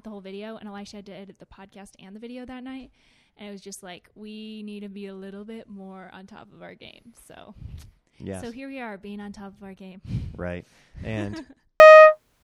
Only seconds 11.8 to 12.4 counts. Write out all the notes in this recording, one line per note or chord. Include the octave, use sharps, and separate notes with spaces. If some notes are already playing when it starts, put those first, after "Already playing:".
Already playing: D#5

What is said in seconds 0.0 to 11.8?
the whole video, and Elisha had to edit the podcast and the video that night. And it was just like, we need to be a little bit more on top of our game. So, yeah. so here we are being on top of our game. Right. And